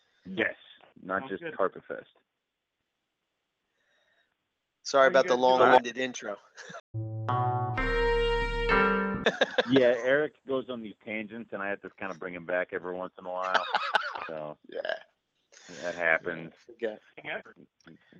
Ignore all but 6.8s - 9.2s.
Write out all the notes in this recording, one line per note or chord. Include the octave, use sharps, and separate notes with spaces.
A2
B2
D1 C4 A#4
G3 C4 A4